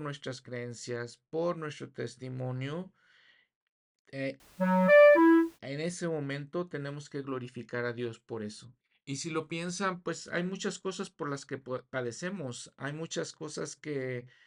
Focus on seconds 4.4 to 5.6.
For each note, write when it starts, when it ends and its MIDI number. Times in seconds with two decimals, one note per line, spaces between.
4.61 4.84 54
4.88 5.13 74
5.16 5.41 64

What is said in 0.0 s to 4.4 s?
nuestras creencias, por nuestro testimonio, eh,